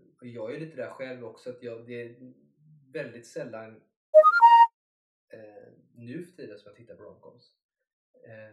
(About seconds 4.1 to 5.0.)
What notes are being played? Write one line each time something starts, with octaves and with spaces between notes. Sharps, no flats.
D#5
D#6
F6
A#5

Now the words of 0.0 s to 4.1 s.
och jag är lite där själv också att jag, det är väldigt sällan